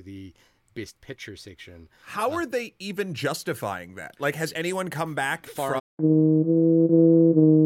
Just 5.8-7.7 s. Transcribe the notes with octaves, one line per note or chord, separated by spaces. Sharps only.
D#3
E3
E3
D#3